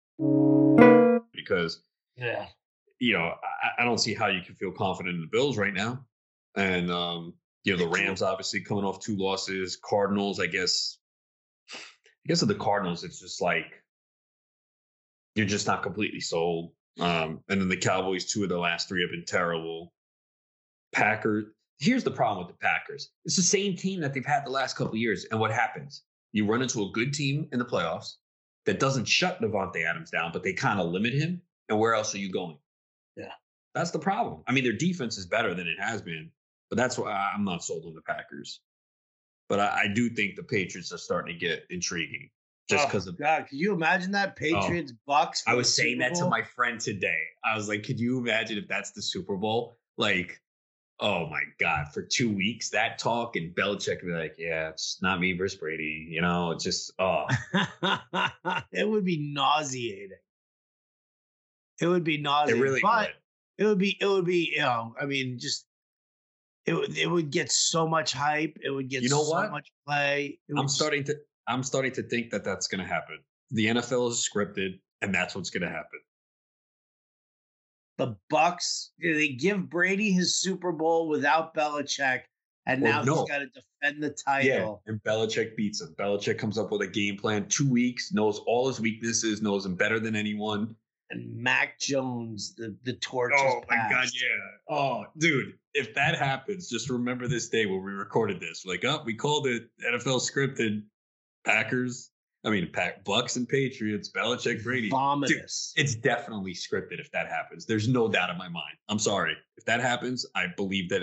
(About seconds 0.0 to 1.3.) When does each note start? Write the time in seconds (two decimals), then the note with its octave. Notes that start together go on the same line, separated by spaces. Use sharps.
0.21 C#3 D#4
0.78 A#3 B4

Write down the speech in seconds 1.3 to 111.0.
because, Yeah. you know, I, I don't see how you can feel confident in the Bills right now. And, um, you know, the Rams obviously coming off two losses. Cardinals, I guess, I guess with the Cardinals, it's just like you're just not completely sold. Um, and then the Cowboys, two of the last three have been terrible. Packers. Here's the problem with the Packers. It's the same team that they've had the last couple of years. And what happens? You run into a good team in the playoffs that doesn't shut Davante Adams down, but they kind of limit him. And where else are you going? Yeah. That's the problem. I mean, their defense is better than it has been, but that's why I'm not sold on the Packers. But I, I do think the Patriots are starting to get intriguing just Oh, because of God, could you imagine that oh. Patriots Bucs? I was saying that to my friend today. I was like, could you imagine if that's the Super Bowl? Like, oh my God, for two weeks, that talk and Belichick would be like, yeah, it's not me versus Brady. You know, it's just, oh, it would be nauseating. It would be it nauseating. really but would. it would be it would be you know I mean just it would it would get so much hype. It would get You know so what? much play. I'm starting to, I'm starting to think that that's going to happen. The NFL is scripted and that's what's going to happen. The Bucs. They give Brady his Super Bowl without Belichick, and Well, now no. he's got to defend the title. Yeah, And Belichick beats him. Belichick comes up with a game plan, two weeks, knows all his weaknesses, knows him better than anyone. And Mac Jones, the the torch. Oh my god, yeah. Oh, dude, if that happens, just remember this day when we recorded this. Like, oh, we called it NFL scripted Packers. I mean, Pack Bucs and Patriots, Belichick, Brady. Vomitous. It's definitely scripted if that happens. There's no doubt in my mind. I'm sorry. If that happens, I believe that